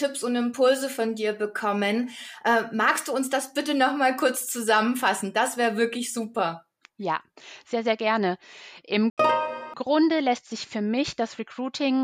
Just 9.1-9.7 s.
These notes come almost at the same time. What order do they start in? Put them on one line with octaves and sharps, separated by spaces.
D#5 A#5 C5